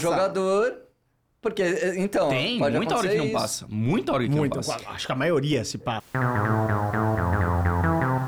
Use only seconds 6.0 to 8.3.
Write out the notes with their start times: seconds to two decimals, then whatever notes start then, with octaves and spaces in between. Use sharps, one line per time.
6.15 C3
6.21 B2
6.35 G#2
6.45 A2
6.69 G#2
6.93 A2
7.17 F2
7.33 G#2
7.41 F2
7.65 F2
7.83 E3
8.01 C3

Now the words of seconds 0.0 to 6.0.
jogador. Porque, eh, então. Tem, pode muita hora que não isso. passa. Muita hora que não Muito. passa. Acho que a maioria, se pá.